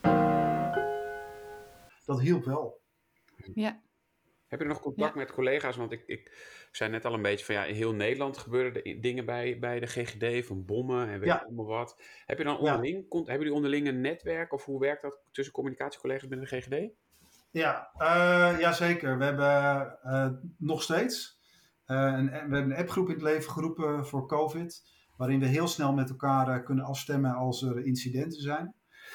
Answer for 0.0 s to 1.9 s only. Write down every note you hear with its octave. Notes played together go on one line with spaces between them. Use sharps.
B1 D#3 A#3 C5 F5
G#4 F#6